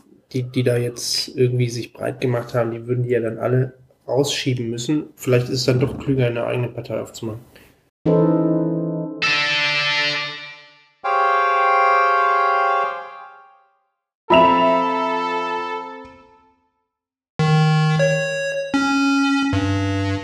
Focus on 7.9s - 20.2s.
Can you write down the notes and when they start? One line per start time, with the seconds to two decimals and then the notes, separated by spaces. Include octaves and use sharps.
8.06 E3 C#4 D#4 A4 B4 C5
9.24 D4 A4
11.04 G4 G#4 C5 C#5 F5 G5
14.30 F3 C4 A4 E5 A#5 B5 F7
17.39 D#3
17.99 C#5
18.74 C#4
19.53 G2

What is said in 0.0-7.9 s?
die, die da jetzt irgendwie sich breit gemacht haben, die würden die ja dann alle rausschieben müssen. Vielleicht ist es dann doch klüger, eine eigene Partei aufzumachen.